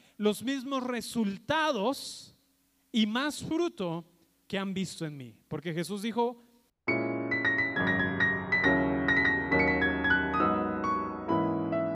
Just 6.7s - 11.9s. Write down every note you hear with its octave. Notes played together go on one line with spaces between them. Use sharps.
A#2 G#3 C#4 E4 C#7
B6
A#6
B6
G#1 F#2 C#3 G#6
A#6
G#6
A#6
B6
D#2 C#3 F#3 C#4 E4 A#6
A#6
B6
A#6
D#2 D#3 F#3 C#4 B6
C#7
B6
G#6
G#6
F#6
D#6
G#1 G#2 F#3 B3 D#4 E6
C#6
G#2 E3 A#3 C#4 E4 B5
E5